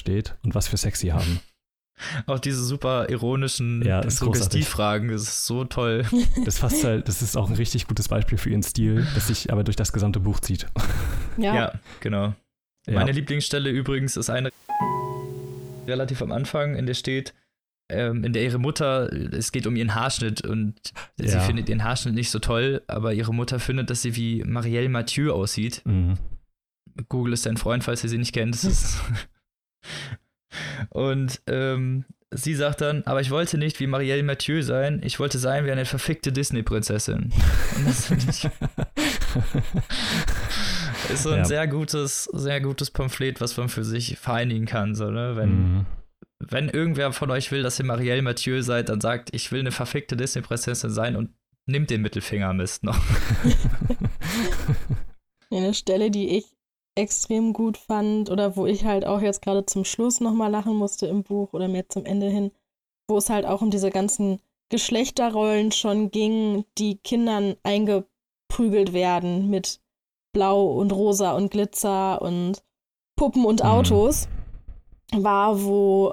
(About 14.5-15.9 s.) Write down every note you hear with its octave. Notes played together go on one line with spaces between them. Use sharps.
G#5
C#2 B2 G#3 B5